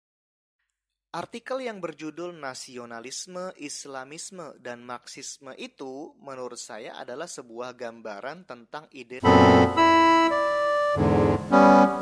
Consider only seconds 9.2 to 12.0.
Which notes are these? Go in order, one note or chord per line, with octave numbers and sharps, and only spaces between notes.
F#2 A#2 B3 C4 A4 B5
E4 B5 E6
D5
E2 G#2 D3
G3 B3 C#4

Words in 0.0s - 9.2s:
Artikel yang berjudul Nasionalisme, Islamisme, dan Marxisme itu menurut saya adalah sebuah gambaran tentang ide